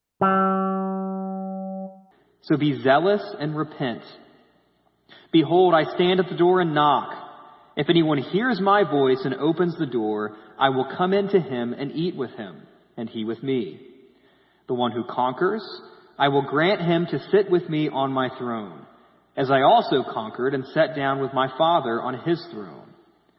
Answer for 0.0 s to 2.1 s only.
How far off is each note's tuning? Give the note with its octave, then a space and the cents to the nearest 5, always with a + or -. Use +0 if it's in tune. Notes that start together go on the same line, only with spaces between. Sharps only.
G3 -45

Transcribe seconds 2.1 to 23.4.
So be zealous and repent. Behold, I stand at the door and knock. If anyone hears my voice and opens the door, I will come into him and eat with him, and he with me. The one who conquers, I will grant him to sit with me on my throne, as I also conquered and sat down with my Father on his throne.